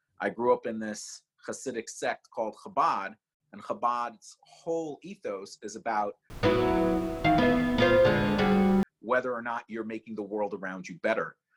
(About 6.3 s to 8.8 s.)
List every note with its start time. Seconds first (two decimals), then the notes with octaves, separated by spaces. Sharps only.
6.43 F#3 B3 E4
7.24 D#3 E3 F5
7.38 B3 E5
7.78 B3 F4 C5
8.05 D3 G#3
8.38 G3 F#4 G#4